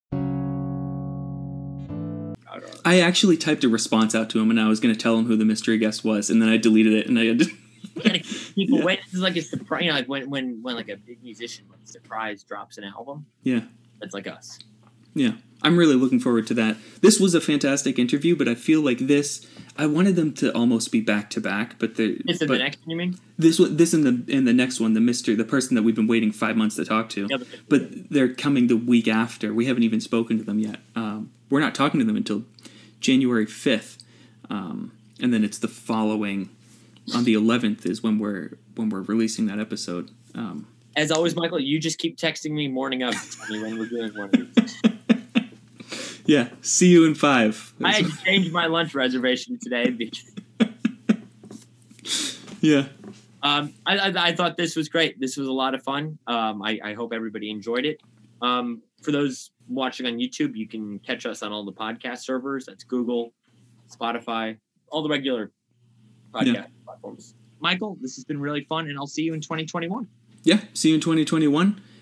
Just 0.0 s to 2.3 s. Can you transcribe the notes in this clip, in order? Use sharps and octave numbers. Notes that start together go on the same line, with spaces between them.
D2 C#3 F#3 C#4
G#2 E3 A3 D4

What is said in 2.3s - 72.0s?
about our- I actually typed a response out to him, and I was going to tell him who the mystery guest was, and then I deleted it, and I had to. Gotta keep people Yeah. waiting. It's like a surprise. You know, like when, when when like a big musician like surprise drops an album. Yeah. That's like us. Yeah, I'm really looking forward to that. This was a fantastic interview, but I feel like this. I wanted them to almost be back to back, but the This is but the next one, you mean? this one, this and the and the next one, the Mister, the person that we've been waiting five months to talk to, Yeah, but- but they're coming the week after. We haven't even spoken to them yet. Um, we're not talking to them until January fifth, um, and then it's the following on the eleventh is when we're when we're releasing that episode. Um, As always, Michael, you just keep texting me morning of to tell me when we're doing one yeah, see you in five. I had to change my lunch reservation today. because- yeah. Um, I, I, I thought this was great. This was a lot of fun. Um, I, I hope everybody enjoyed it. Um, for those watching on YouTube, you can catch us on all the podcast servers. That's Google, Spotify, all the regular podcast Yeah. Platforms. Michael, this has been really fun, and I'll see you in 2021. yeah, see you in 2021.